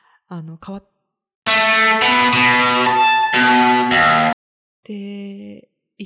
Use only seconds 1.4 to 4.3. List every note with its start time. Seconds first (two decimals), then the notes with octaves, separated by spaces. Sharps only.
1.48 A3
2.02 B2
2.33 B2
2.86 A5
3.34 B2
3.91 D#2